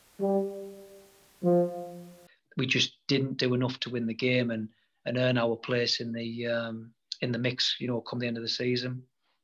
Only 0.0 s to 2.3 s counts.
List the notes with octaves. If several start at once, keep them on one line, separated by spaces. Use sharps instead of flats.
G3
F3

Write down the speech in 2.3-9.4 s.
we just didn't do enough to win the game and and earn our place in the um, in the mix. You know, come the end of the season.